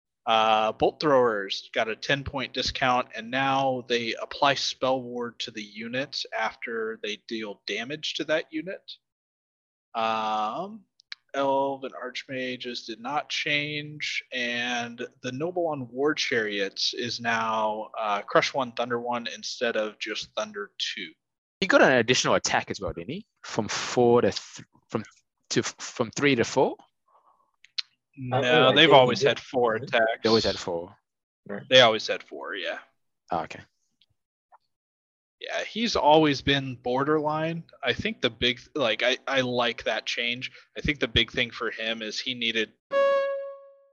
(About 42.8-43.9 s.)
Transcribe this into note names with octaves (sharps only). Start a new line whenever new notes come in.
C#5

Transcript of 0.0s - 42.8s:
Uh, bolt throwers got a 10 point discount, and now they apply spell ward to the unit after they deal damage to that unit. Um, Elf and Archmages did not change, and the Noble on War Chariots is now uh, Crush 1, Thunder 1 instead of just Thunder 2. He got an additional attack as well, didn't he? From four to th- from to from three to four. No, oh, they've think always did. had four attacks. They always had four. They always had four, yeah. Oh, okay. Yeah, he's always been borderline. I think the big like I I like that change. I think the big thing for him is he needed